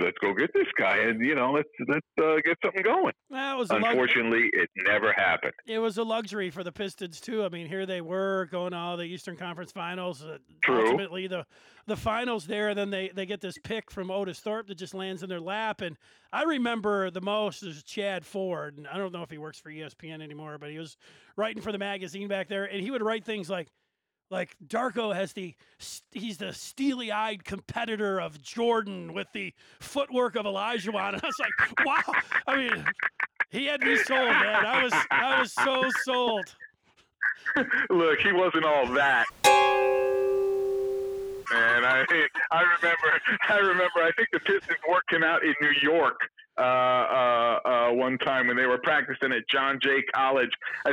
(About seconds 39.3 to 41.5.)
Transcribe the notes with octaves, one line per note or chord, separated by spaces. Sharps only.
G4 C5 C#5 G#5